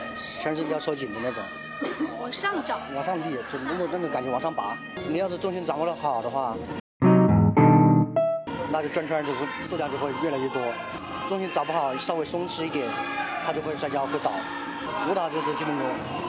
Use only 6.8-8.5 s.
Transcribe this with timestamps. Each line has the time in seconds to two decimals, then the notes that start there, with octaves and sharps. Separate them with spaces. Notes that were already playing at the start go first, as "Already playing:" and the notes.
7.02 C3 F#3 D#4
7.28 E2 G#2
7.57 B2 D#3 G3 D4 A4
8.16 E5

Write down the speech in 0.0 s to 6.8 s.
全身要收紧的那种。往上找，往上立，就那种那种感觉往上拔。你要是重心掌握的好的话，